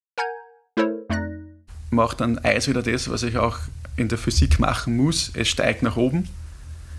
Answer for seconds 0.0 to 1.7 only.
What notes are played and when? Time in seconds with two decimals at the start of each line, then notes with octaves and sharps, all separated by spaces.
0.18 A#4 F#5 G#5 A#5 G6 G#6
0.77 A3 E4 A4 A#4 C5 C#5
1.10 F2 A3 D#4 D5 F#6 A#6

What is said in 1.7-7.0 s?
macht dann Eis wieder das, was ich auch in der Physik machen muss. Es steigt nach oben.